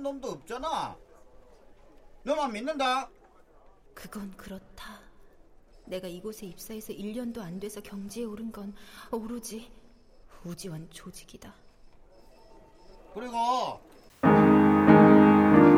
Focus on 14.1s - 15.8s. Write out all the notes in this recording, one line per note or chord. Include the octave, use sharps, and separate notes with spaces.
F2 D#3 G#3
F2 D#3 G#3
D#3 A#3 D4 F4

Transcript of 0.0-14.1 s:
놈도 없잖아. 너만 믿는다. 그건 그렇다. 내가 이곳에 입사해서 1년도 안 돼서 경지에 오른 건 오로지 우지원 조직이다. 그리고